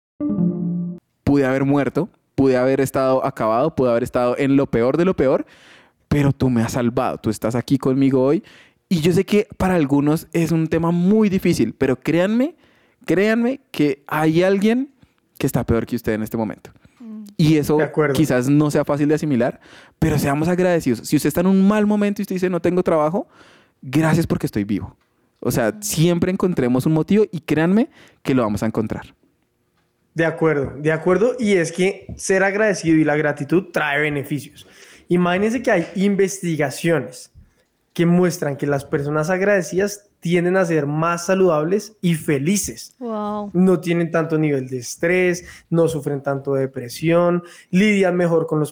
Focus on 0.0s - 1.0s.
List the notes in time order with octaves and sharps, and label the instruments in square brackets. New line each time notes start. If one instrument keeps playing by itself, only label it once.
[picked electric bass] D4
G#3
F3